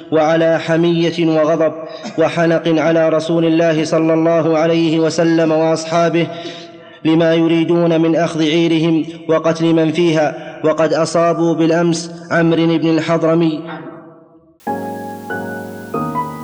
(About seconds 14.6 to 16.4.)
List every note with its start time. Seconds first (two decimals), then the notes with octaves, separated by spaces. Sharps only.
14.67 G#2 F#3 A#3 C#4 G#5
15.30 G#2 F#3 A#3 C#4 F#6
15.94 E2 D#3 A#3 C#4 D#6
16.15 B5